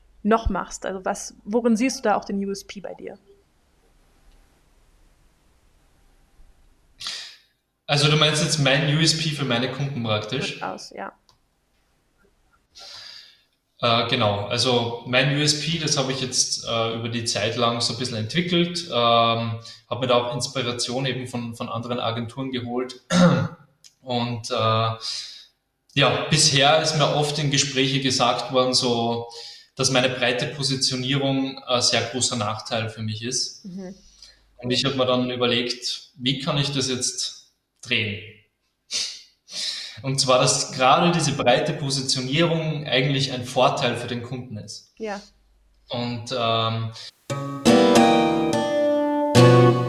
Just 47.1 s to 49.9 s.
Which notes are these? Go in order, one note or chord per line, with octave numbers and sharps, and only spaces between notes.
C#3
G3 A#3 B3 E4
D2 E3 A#3 D#5 G5
D4
B2 F3 B3 C#4 F#4